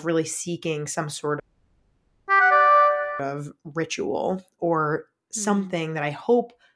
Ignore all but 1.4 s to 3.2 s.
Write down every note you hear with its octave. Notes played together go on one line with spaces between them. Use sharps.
G4
F#5
D5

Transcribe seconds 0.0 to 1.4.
really seeking some sort